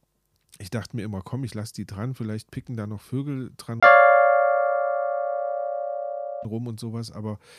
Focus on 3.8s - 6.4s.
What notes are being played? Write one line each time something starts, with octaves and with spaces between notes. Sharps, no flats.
C#5 D5 F5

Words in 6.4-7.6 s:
rum und sowas, aber